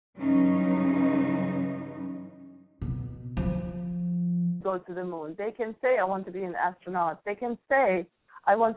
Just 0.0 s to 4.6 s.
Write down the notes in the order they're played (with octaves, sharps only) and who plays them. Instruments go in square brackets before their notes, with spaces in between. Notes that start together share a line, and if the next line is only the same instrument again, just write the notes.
[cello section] G2 C#3 E3 F#3 C#4 D#4
[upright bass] B2
F3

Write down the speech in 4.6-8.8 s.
go to the moon. They can say, I want to be an astronaut. They can say, I want